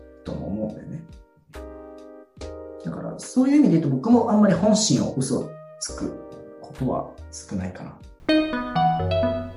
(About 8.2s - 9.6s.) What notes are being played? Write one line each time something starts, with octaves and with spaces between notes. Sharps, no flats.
D#4 D#5
B3
E3 F#5
F#2
E5
B3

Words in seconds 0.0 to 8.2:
とも思うんだよね。だから、そういう意味で言うと僕もあんまり本心を嘘つくことは少ないかな